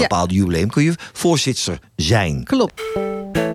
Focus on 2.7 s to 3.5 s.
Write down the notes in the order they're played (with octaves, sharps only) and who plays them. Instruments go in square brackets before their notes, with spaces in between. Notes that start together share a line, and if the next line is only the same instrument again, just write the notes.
[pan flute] A4
[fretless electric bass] G3
[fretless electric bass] E3 A3 [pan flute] C#5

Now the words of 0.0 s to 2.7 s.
bepaald jubileum kun je voorzitter zijn Klopt.